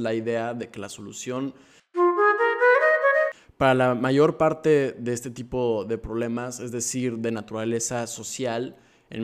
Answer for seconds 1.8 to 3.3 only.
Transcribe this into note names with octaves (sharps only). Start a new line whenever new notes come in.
F4
G#4
A#4
B4
C#5
D#5
C#5
D#5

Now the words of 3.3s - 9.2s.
para la mayor parte de este tipo de problemas, es decir, de naturaleza social en